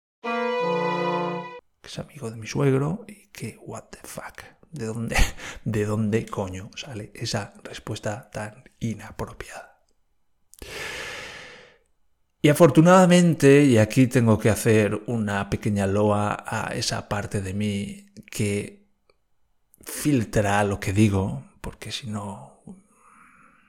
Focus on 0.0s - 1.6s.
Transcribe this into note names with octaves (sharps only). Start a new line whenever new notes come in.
A#3 B4
D3 F3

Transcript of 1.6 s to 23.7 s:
que es amigo de mi suegro y que, what the fuck, ¿de dónde, de dónde coño sale esa respuesta tan inapropiada? Y afortunadamente, y aquí tengo que hacer una pequeña loa a esa parte de mí que filtra lo que digo, porque si no